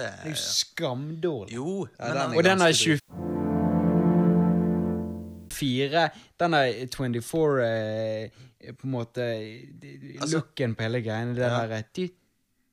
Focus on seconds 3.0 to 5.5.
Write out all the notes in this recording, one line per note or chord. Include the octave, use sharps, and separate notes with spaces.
F2 D3 E3 F3 A3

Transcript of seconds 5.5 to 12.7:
24 Den er 24 eh, På en måte Altså- Looken på hele greiene. Den Ja. der ti.